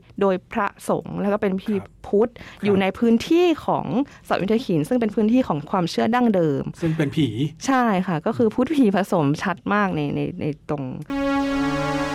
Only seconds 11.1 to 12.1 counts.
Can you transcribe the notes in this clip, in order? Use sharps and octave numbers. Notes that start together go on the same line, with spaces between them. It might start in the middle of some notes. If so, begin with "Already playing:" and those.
Already playing: C#4
D3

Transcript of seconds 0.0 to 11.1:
โดยพระสงฆ์แล้วก็เป็นพิธีครับพุทธอยู่ในพื้นที่ของเสาอินทขีนซึ่งเป็นพื้นที่ของความเชื่อดั้งเดิม ซึ่งเป็นผีใช่ค่ะ ก็คือพุทธผีผสมชัดมากในในในตรง